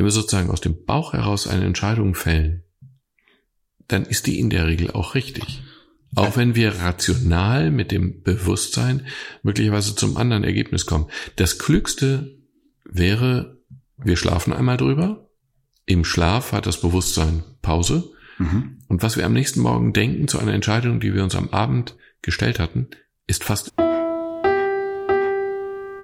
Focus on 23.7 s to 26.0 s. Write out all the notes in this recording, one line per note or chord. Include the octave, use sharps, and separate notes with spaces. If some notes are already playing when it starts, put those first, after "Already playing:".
E4
G4
G4